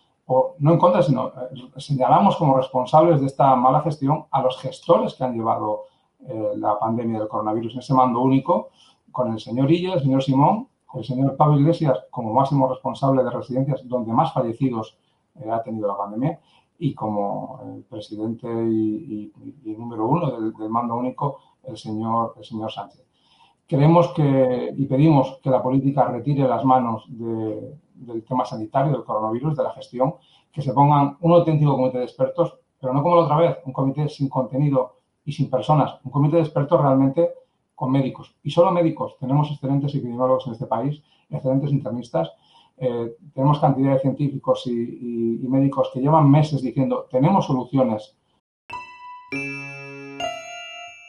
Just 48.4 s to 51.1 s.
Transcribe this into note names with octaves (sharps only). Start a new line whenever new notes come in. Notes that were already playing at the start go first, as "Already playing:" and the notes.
B5 E7
C#3 D7 E7
E5 F5 F7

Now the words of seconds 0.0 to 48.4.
o no en contra, sino eh, señalamos como responsables de esta mala gestión a los gestores que han llevado eh, la pandemia del coronavirus en ese mando único, con el señor Illa, el señor Simón, el señor Pablo Iglesias como máximo responsable de residencias donde más fallecidos eh, ha tenido la pandemia y como el presidente y, número uno del, mando único, el señor, el señor Sánchez. Creemos que y pedimos que la política retire las manos del tema sanitario, del coronavirus, de la gestión, que se pongan un auténtico comité de expertos, pero no como la otra vez, un comité sin contenido y sin personas, un comité de expertos realmente con médicos. Y solo médicos. Tenemos excelentes epidemiólogos en este país, excelentes internistas. Eh, tenemos cantidad de científicos y, médicos que llevan meses diciendo tenemos soluciones